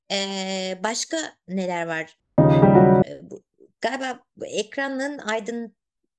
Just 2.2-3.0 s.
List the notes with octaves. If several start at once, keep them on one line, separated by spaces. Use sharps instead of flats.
D#2 C#3 F3 D#4
G3 G4
F#3 F#4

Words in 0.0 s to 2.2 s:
ee, başka neler var?